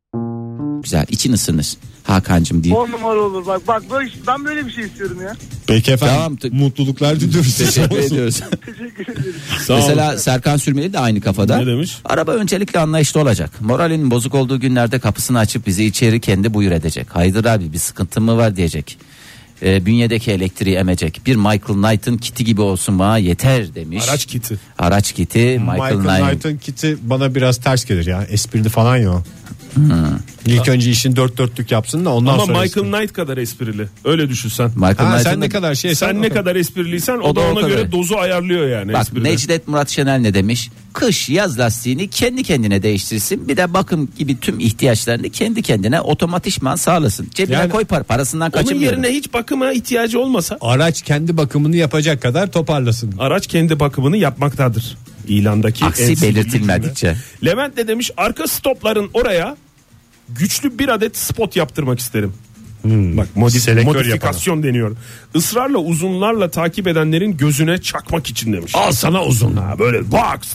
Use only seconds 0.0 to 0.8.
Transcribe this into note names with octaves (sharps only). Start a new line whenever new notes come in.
A#2
D3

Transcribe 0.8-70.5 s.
güzel. İçin ısınır. Hakan'cım diye. On numara olur bak. Bak böyle, ben böyle bir şey istiyorum ya. Peki efendim. Tamam, Mutluluklar diliyoruz. Teşekkür ediyoruz. Teşekkür ederim. Sağ olun. Mesela Serkan Sürmeli de aynı kafada. Ne demiş? Araba öncelikle anlayışlı olacak. Moralinin bozuk olduğu günlerde kapısını açıp bizi içeri kendi buyur edecek. Haydır abi bir sıkıntın mı var diyecek. Ee, bünyedeki elektriği emecek. Bir Michael Knight'ın kiti gibi olsun bana yeter demiş. Araç kiti. Araç kiti Michael, Michael Knight. Knight'ın kiti bana biraz ters gelir ya. Esprili falan ya. o. İlk önce işin dört dörtlük yapsın da ondan Ama sonra. Michael Knight kadar esprili. Öyle düşünsen. Michael Ha, Knight'ın sen da- ne kadar şey Sen ne kadar espriliysen o, O da, da o ona kadar. göre dozu ayarlıyor yani. Bak espride. Necdet Murat Şenel ne demiş? Kış yaz lastiğini kendi kendine değiştirsin. Bir de bakım gibi tüm ihtiyaçlarını kendi kendine otomatikman sağlasın. Cebine Yani- koy par parasından Onun yerine hiç bakıma ihtiyacı olmasa Araç kendi bakımını yapacak kadar toparlasın. araç kendi bakımını yapmaktadır. İlandaki Aksi belirtilmedikçe. Levent de demiş arka stopların oraya güçlü bir adet spot yaptırmak isterim. Bak modif- modifikasyon deniyor. Israrla uzunlarla takip edenlerin gözüne çakmak için demiş. Al sana uzun. Ha, böyle box